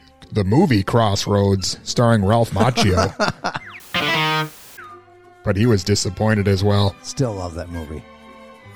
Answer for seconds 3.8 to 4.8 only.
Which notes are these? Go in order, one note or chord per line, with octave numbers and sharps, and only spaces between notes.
F3
D3
E4
D#3